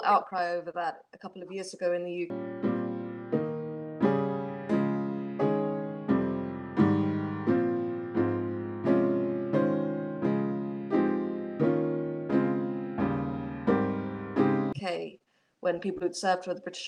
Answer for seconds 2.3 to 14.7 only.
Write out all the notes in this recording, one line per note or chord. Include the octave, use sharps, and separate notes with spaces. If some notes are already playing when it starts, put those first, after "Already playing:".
Already playing: A#2 G3 C#4
A#2 G3 C4
D#3 A#3 D#4
C#3 G3 C#4 G#4
C#3 F3 G#3
D#3 G#3 C#4 G#4 C#5
F2 C3 G3 C4
G#2 D#3 G3
A#2 F3 C4 F4
G#2 F3 G#3 C4 F4
C3 F3 G#3 C#4 F4
D#3 G#3 C#4 F4 C5
C#3 F3 G#3
F3 G#3 C4 D#4 G4
D#3 A#3 C#4 F4
C#3 G#3 C4 F4
D#2 C#3 G3
G#2 G3 C4 G4 A#4
C#3 G#3 C4 D#4 G4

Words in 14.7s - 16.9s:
UK when people who'd served for the British